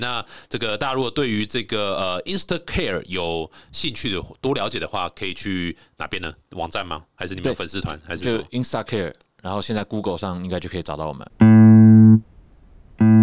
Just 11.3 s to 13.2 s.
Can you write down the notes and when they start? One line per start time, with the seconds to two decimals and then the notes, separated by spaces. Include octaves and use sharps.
11.41 A2
13.01 A2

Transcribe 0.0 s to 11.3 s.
那这个大家如果对于这个呃 Instacare 有兴趣的多了解的话，可以去哪边呢？网站吗？还是你们粉丝团？还是就 Instacare？然后现在 Google 上应该就可以找到我们。